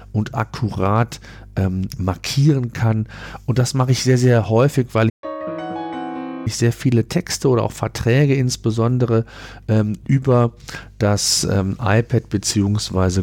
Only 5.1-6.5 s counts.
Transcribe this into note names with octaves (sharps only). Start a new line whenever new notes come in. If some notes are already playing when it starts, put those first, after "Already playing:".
D#4 C#5
D#5
E3
F#5
E3
G#5
C4 F#5
C4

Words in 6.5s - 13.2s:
ich sehr viele Texte oder auch Verträge insbesondere ähm, über das ähm, iPad bzw.